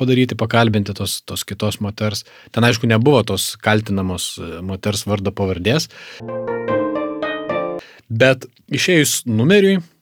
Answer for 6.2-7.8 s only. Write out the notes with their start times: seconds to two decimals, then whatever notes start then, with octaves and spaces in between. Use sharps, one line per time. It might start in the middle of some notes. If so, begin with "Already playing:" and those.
Already playing: A#2 A3 C4 F4
6.28 C5
6.48 A#4
6.68 D3 A3 D#4 C5
6.95 D5
7.23 D#5
7.49 D3 F3 C4 F4 D5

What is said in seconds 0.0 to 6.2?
padaryti, pakalbinti tos, tos kitos moters. Ten aišku nebuvo tos kaltinamos e, moters vardo pavardės,